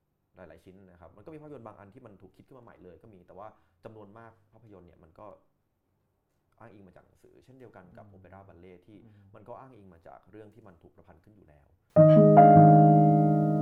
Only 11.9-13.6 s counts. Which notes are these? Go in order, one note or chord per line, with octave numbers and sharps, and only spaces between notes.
D#3 D#5
G#3
D4 F5
D#3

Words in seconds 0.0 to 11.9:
หลาย ๆ ชิ้นนะครับ มันก็มีภาพยนตร์บางอันที่มันถูกคิดขึ้นมาใหม่เลยก็มี แต่ว่าจำนวนมากภาพยนตร์เนี่ยมันก็อ้างอิงมาจากหนังสือ เช่นเดียวกันกับโอเปร่าบัลเล่ที่มันก็อ้างอิงมาจากเรื่องที่มันถูกประพันธ์ขึ้นอยู่แล้ว